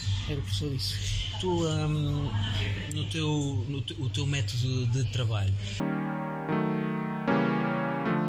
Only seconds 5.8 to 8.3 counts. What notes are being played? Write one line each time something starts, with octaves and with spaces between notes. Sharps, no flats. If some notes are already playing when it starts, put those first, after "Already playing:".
Already playing: D#3 G3 A#3 C#4
D#3 F#3 A3
C#3 E3 G3 A#3 C#4
D3 F3 A3